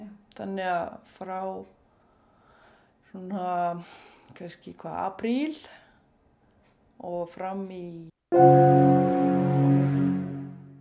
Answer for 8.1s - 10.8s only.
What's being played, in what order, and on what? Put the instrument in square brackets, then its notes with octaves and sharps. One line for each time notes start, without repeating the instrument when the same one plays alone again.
[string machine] F#2 C#3 [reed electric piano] F4 C5 F#5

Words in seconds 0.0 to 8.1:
Þannig að frá svona, kannski hvað, apríl og fram í